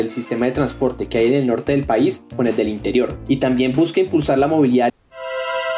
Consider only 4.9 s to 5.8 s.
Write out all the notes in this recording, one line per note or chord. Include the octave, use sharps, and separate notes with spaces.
C5 E5 B5 F6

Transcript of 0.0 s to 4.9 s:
el sistema de transporte que hay en el norte del país con el del interior. Y también busca impulsar la movilidad